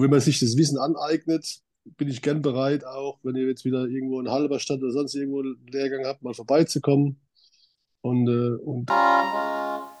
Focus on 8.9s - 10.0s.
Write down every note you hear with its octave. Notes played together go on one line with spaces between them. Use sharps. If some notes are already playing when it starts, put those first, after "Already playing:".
Already playing: G3 C#4 F4 A#5
G#3 C#4 F4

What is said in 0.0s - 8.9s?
wenn man sich das Wissen aneignet, bin ich gern bereit, auch wenn ihr jetzt wieder irgendwo in Halberstadt oder sonst irgendwo einen Lehrgang habt, mal vorbeizukommen. Und, äh, und